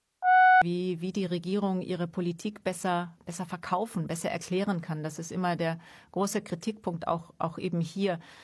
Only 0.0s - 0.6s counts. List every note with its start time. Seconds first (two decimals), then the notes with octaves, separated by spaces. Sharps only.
0.25 F#5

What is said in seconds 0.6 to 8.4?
wie, wie die Regierung ihre Politik besser, besser verkaufen, besser erklären kann. Das ist immer der große Kritikpunkt auch, auch eben hier,